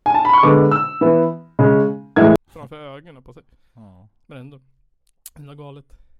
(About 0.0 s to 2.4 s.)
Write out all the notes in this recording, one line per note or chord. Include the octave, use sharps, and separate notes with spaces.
G#5
A5
B5
C#6
D3 G#3 B3 D6
E6
E3 B3
C#3 G#3 C#4
A2 E3 G#3 G#6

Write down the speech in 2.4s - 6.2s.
Framför ögonen på sig. Ja. Men ändå. Ändå galet.